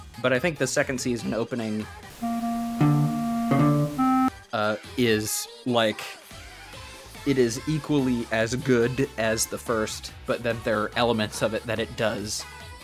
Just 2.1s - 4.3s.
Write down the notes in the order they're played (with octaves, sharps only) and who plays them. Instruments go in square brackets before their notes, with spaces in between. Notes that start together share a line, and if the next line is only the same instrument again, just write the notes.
[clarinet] A#3
A#3
[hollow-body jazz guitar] D3
C#3
D3
[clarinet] C4